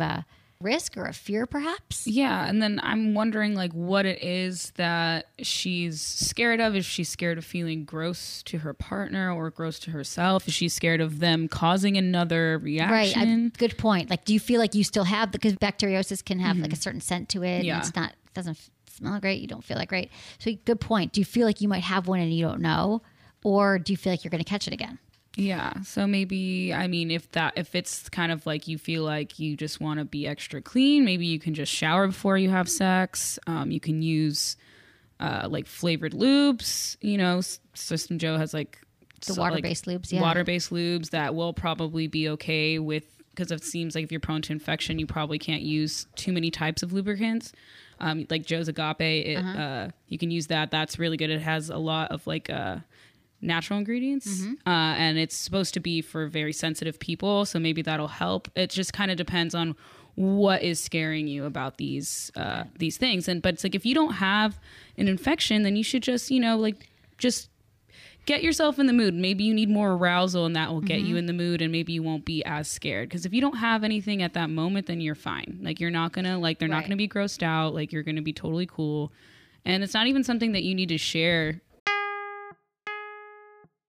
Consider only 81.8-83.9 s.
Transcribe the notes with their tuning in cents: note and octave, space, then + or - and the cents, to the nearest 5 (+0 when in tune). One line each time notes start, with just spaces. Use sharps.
G#4 -35
G#4 +10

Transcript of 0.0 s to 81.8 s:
a risk or a fear perhaps Yeah, and then I'm wondering like what it is that she's scared of. Is she scared of feeling gross to her partner or gross to herself? Is she scared of them causing another right reaction? I, good point like do you feel like you still have because bacteriosis can have like a mm-hmm. certain scent to it Yeah. and it's not it doesn't smell great you don't feel that great so good point do you feel like you might have one and you don't know or do you feel like you're going to catch it again Yeah. So maybe I mean if that if it's kind of like you feel like you just want to be extra clean, maybe you can just shower before you have sex. Um, you can use uh, like flavored lubes. You know, System JO has like The so, water-based lubes, yeah. Water-based lubes that will probably be okay with because it seems like if you're prone to infection, you probably can't use too many types of lubricants. Um, like JO's Agape, it, Uh-huh. uh, you can use that. That's really good. It has a lot of like uh, natural ingredients, Mm-hmm. uh, and it's supposed to be for very sensitive people. So maybe that'll help. It just kind of depends on what is scaring you about these uh, these things. And but it's like if you don't have an infection, then you should just you know like just get yourself in the mood. Maybe you need more arousal, and that will get Mm-hmm. you in the mood, and maybe you won't be as scared. Because if you don't have anything at that moment, then you're fine. Like you're not gonna like they're not gonna be grossed out. Like you're gonna be totally cool, and it's not even something that you need to share.